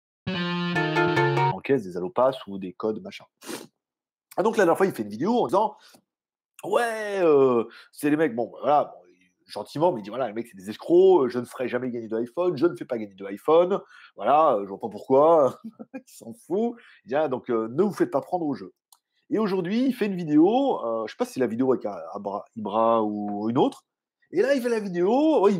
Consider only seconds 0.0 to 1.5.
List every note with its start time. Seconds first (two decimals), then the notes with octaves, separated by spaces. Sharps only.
0.27 F#3
0.35 F3
0.75 D#3 F4 A4
0.96 F4 A4
1.08 D#3
1.16 C#3 F4 A4
1.37 F#4 A#4